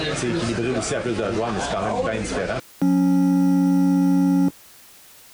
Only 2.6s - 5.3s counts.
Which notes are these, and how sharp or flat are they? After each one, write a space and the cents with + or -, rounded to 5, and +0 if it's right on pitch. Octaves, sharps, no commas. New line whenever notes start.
F#3 -45 C#4 +0